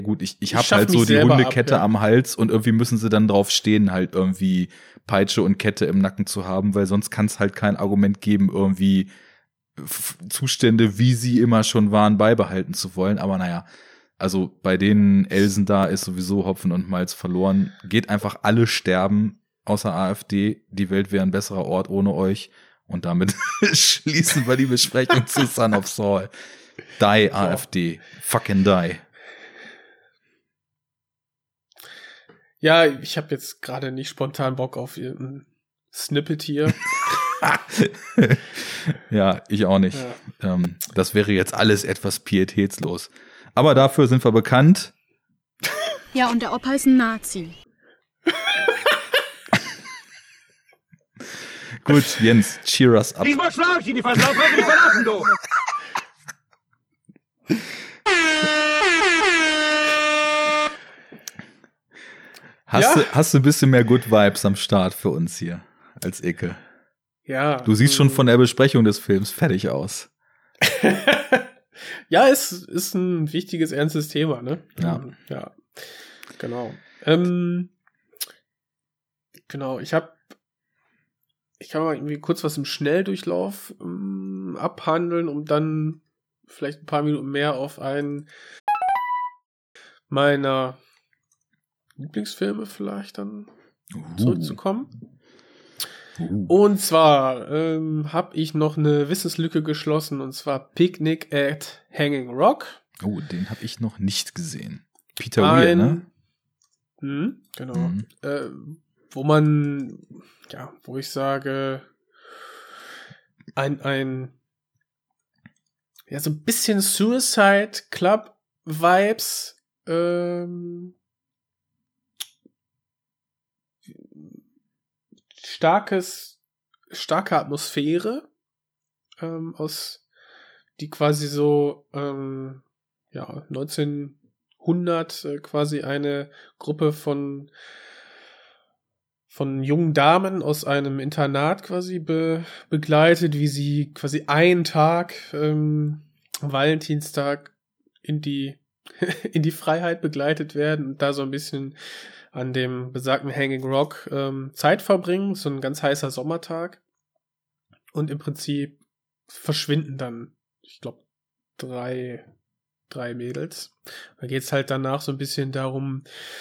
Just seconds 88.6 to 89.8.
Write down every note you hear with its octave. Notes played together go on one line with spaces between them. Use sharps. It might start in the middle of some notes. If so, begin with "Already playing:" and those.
G#5
E6
F#5
G5
B5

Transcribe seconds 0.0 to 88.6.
gut, ich, ich habe halt so die selber Hundekette ab, ja. am Hals und irgendwie müssen sie dann drauf stehen, halt irgendwie Peitsche und Kette im Nacken zu haben, weil sonst kann es halt kein Argument geben, irgendwie Zustände, wie sie immer schon waren, beibehalten zu wollen. Aber naja, also bei denen Elsen da ist sowieso Hopfen und Malz verloren. Geht einfach alle sterben, außer AfD. Die Welt wäre ein besserer Ort ohne euch. Und damit schließen wir die Besprechung zu Son of Saul. Die AfD. Fucking die. Ja, ich habe jetzt gerade nicht spontan Bock auf irgendein Snippet hier. ja, ich auch nicht. Ja. Ähm, das wäre jetzt alles etwas pietätslos. Aber dafür sind wir bekannt. Ja, und der Opa ist ein Nazi. Gut, Jens, cheer us up. Ich in die Verlauf, wenn mich verlassen, du! Hast, Ja. du, hast du ein bisschen mehr Good Vibes am Start für uns hier als Icke? Ja. Du siehst schon von der Besprechung des Films fertig aus. ja, es ist ein wichtiges, ernstes Thema, ne? Ja. Ja. Genau. Ähm, genau, ich habe ich kann mal irgendwie kurz was im Schnelldurchlauf ähm, abhandeln, um dann vielleicht ein paar Minuten mehr auf einen